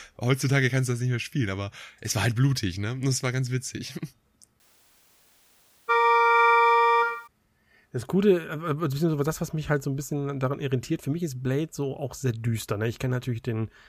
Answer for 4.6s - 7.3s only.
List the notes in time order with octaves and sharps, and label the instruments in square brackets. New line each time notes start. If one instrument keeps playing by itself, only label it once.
[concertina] A#4 D6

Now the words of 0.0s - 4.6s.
Heutzutage kannst du das nicht mehr spielen, aber es war halt blutig, ne? Und es war ganz witzig.